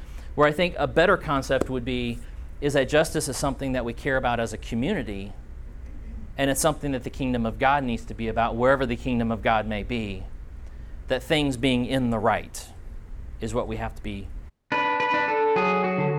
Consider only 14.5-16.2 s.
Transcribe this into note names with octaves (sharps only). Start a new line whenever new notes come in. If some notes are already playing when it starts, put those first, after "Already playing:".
D4 B4
B4
D4
A4
F#3 G#4
F#4
D3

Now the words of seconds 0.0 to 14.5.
Where I think a better concept would be is that justice is something that we care about as a community, and it's something that the kingdom of God needs to be about, wherever the kingdom of God may be. That things being in the right is what we have to be